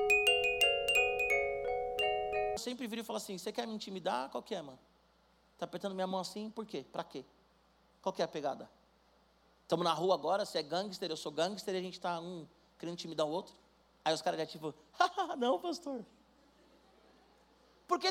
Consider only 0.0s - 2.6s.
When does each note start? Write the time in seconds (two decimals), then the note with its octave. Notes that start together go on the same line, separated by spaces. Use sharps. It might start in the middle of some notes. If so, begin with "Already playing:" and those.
Already playing: G#4 F#5
0.10 D#7
0.27 B4 F5 F7
0.44 D#7
0.61 A#4 C#5 F5 F7
0.88 F7
0.95 G#4 B4 F#5 D#7
1.19 D#7
1.30 G#4 C#5 F5 C#7
1.65 B4 F#5
1.98 G#4 D#5 F#5 F7
2.32 G#4 D#5 F#5 D#7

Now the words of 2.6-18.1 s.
sempre viro e falo assim, você quer me intimidar? Qual que é, mano? Tá apertando minha mão assim, por quê? Pra quê? Qual que é a pegada? Estamos na rua agora, você é gangster, eu sou gangster, e a gente está um querendo intimidar o outro. Aí os caras já tipo, não, pastor. Porque